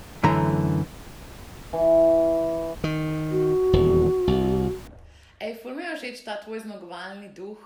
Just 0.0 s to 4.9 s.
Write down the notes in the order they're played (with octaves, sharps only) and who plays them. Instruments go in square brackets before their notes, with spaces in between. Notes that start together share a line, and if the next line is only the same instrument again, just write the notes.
[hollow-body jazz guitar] F#2 D3 E3 A3 A#5
[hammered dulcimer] E3
[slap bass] D#3
[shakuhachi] F#4
[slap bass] D#1 E2
C2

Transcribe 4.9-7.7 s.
Ne. Ej, Fulmijo všeč ta tvoj zmagovalni duh.